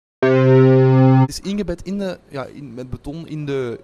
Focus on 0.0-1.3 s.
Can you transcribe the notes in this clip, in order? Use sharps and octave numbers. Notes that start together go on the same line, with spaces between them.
C3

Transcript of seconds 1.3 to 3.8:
is ingebed in de, ja, in, met beton in de,